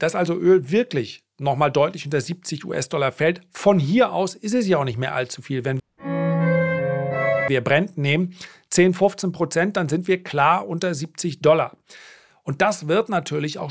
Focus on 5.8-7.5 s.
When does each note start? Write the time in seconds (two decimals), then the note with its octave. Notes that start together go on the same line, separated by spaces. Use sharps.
6.00 E3 C#4
6.43 C5
6.76 C#3
7.12 C#5 E5